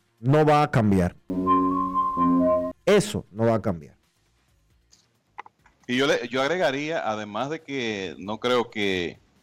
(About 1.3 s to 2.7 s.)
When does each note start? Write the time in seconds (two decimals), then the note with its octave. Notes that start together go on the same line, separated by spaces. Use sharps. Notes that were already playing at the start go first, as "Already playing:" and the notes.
Already playing: F#2
1.46 C6
1.70 C#6
1.93 C6
2.17 F2 C6
2.39 D#5